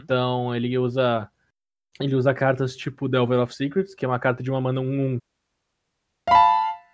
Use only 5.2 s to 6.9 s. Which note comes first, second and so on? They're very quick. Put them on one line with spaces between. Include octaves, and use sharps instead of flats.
F5 B5 A5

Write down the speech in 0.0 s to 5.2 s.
Então ele usa ele usa cartas tipo Delver of Secrets, que é uma carta de uma mana 1-1,